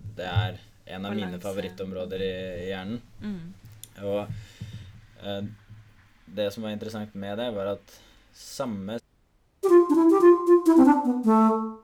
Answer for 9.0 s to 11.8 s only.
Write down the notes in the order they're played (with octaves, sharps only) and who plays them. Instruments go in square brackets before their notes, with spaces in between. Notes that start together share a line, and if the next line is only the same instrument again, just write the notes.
[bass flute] G4
F4
D4
E4
G4
F4
F4
E4
C4
D4
B3
A3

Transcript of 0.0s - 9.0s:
det er en av mine favorittområder i, i hjernen. Mm. Og eh, det som var interessant med det, var at samme